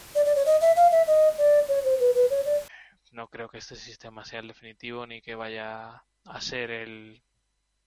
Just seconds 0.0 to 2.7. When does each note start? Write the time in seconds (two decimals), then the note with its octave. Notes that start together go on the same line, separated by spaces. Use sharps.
0.15 D5
0.25 D5
0.36 C#5
0.46 D#5
0.61 E5
0.76 F5
0.91 E5
1.07 D#5
1.38 D5
1.69 C#5
1.84 C5
2.00 B4
2.15 B4
2.30 C#5
2.45 D5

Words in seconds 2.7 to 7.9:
no creo que este sistema sea el definitivo ni que vaya a ser el